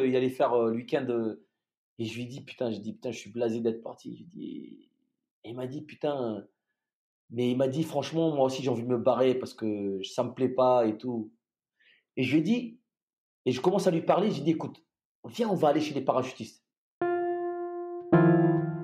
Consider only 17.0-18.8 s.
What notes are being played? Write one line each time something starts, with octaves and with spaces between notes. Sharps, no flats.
F4
D#3 F3 E4 F4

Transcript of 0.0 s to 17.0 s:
il allait faire le week-end. et je lui dis, putain, je dis, putain, je suis blasé d'être parti. Et il m'a dit, putain, mais il m'a dit, franchement, moi aussi, j'ai envie de me barrer parce que ça me plaît pas et tout. Et je lui ai dit, et je commence à lui parler, j'ai dit, écoute, viens, on va aller chez les parachutistes.